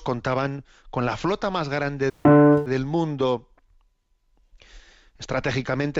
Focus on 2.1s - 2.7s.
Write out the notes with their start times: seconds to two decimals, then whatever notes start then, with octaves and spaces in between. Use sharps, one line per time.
2.25 D3